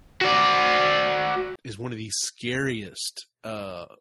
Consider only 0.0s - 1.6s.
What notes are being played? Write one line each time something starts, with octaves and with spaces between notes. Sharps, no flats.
F#4 D5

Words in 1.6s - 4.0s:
is one of the scariest uh,